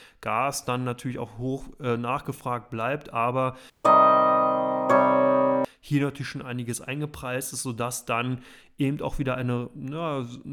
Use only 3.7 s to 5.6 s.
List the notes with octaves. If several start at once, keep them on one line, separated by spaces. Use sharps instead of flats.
C3 D#3 G3 D#5
C3 G3 C#5